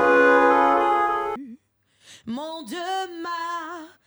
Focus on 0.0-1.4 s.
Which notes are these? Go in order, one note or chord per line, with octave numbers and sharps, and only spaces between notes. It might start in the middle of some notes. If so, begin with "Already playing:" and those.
Already playing: C#4 F4 G#4 B4
B4
A4
G#4
A4